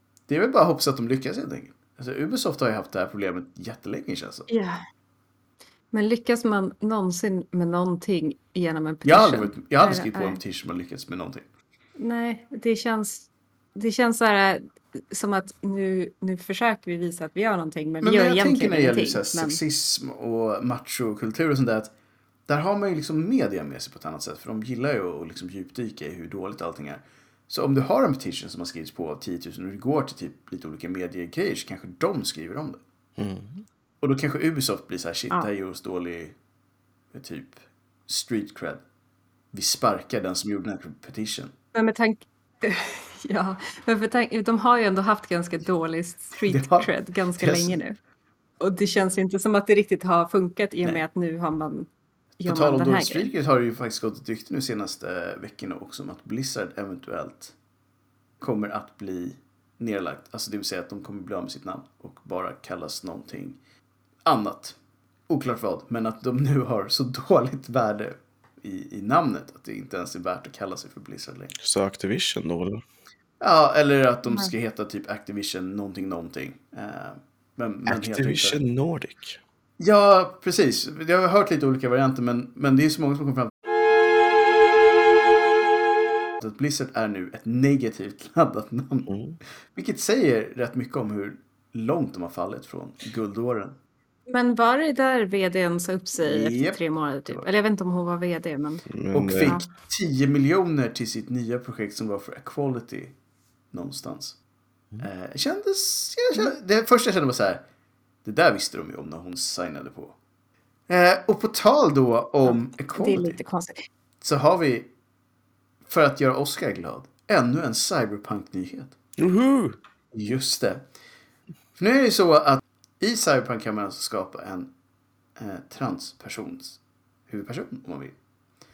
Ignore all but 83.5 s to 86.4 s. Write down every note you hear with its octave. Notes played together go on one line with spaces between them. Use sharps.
F4 A4 G#5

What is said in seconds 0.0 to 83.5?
det är väl bara att hoppas att de lyckas helt enkelt. Alltså, Ubisoft har ju haft det här problemet jättelänge känns det. Ja. Men lyckas man någonsin med någonting genom en petition? Jag har aldrig, jag har aldrig skrivit på en petition har lyckats med någonting. Nej, det känns, det känns så här, som att nu, nu försöker vi visa att vi gör någonting, men, Men, vi men gör jag tänker egentligen när det gäller ingenting. men, sexism och machokultur och sånt där. Att där har man ju liksom media med sig på ett annat sätt. För de gillar ju att liksom djupdyka i hur dåligt allting är. Så om du har en petition som har skrivits på av 10 000 och det går till typ lite olika mediegrejer så kanske de skriver om det. Mm. Och då kanske Ubisoft blir så här, shit, Ja. det här ger oss dålig eh, typ street cred. Vi sparkar den som gjorde den här petition. men med tanke... ja, men för tank, de har ju ändå haft ganska dålig street har- cred ganska Yes. länge nu. Och det känns ju inte som att det riktigt har funkat i och Nej. med att nu har man... På tal om grejen. cred har det ju faktiskt gått ett rykte nu senaste veckorna också om att Blizzard eventuellt kommer att bli nedlagt. Alltså det vill säga att de kommer bli av med sitt namn och bara kallas någonting annat. Oklart vad, men att de nu har så dåligt värde i, i namnet att det inte ens är värt att kalla sig för Blizzard längre. Så Activision då eller? Ja, eller att de ska heta typ Activision någonting någonting. Eh, men, men Activision Nordic. Ja, precis. Jag har hört lite olika varianter men, men det är så många som kommer fram